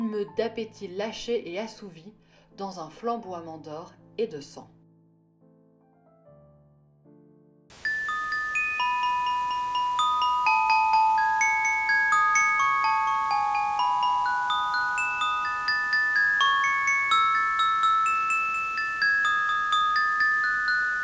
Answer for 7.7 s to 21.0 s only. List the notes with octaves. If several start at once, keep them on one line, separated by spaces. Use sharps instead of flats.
A6
D#6
A6
D#7
B5
B5
B5
B5
B5
D#6
B5
A5
A5
A5
G#6
C#7
C#7
G#6
D#6
C#7
C#6
A5
C#6
G#5
G#5
B5
B5
F#6
D#6
F#6
E7
D#6
A6
A6
A6
G#6
C#6
C#7
C#7
E6
A6
E6
E6
E7
E7
E7
A6
G#6
D#6
D#6
D#6
A6
A6
F#6
F#6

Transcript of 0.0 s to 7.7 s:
meute d'appétit lâché et assouvi, dans un flamboiement d'or et de sang.